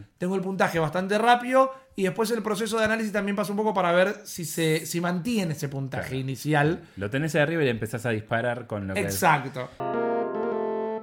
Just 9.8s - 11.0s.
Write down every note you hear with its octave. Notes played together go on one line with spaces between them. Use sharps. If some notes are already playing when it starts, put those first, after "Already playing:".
Already playing: C3 F3 G#3
A#3
A3
A#3
A3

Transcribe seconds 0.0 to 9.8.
Tengo el puntaje bastante rápido. Y después el proceso de análisis también pasa un poco para ver si se si mantiene ese puntaje Claro. inicial. Lo tenés ahí arriba y le empezás a disparar con lo que Exacto.